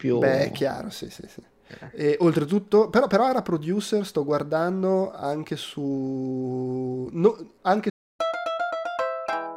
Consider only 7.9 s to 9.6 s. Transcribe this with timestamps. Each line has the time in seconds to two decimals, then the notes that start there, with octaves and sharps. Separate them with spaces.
8.20 E5
8.34 F5
8.46 E5
8.60 F5
8.72 E5
8.85 F5
8.99 C5 E5
9.28 E3 G#3 E5 G5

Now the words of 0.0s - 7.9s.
più. Beh, è chiaro, sì, sì, sì. E oltretutto, però, però era producer, sto guardando anche su no, anche